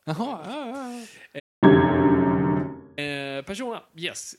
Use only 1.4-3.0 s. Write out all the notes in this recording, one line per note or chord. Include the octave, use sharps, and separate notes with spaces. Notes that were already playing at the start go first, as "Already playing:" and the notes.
F1 F#2 D3 G4 G#6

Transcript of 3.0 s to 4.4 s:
Eh, Persona, yes.